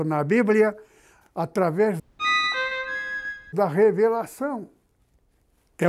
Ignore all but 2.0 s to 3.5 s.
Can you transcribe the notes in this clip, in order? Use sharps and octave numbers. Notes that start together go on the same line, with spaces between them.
D#6 B6
C5
G#6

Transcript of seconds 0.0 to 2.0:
na Bíblia através